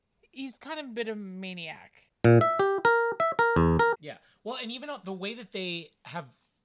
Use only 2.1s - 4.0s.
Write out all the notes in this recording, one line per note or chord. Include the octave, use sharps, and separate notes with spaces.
A#2
E5
G4
A#4
E5
A#4
E2
A#4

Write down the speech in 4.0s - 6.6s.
Yeah. Well, and even the way that they have